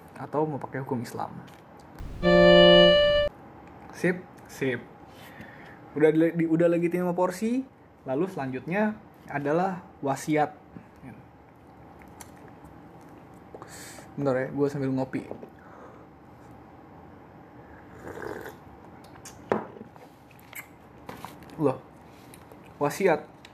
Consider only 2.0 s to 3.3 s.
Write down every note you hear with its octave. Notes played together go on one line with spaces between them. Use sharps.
F3 D5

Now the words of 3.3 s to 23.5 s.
Sip? Sip. Udah di, udah lagi lima porsi lalu selanjutnya adalah wasiat. Bentar ya gue sambil ngopi. Loh wasiat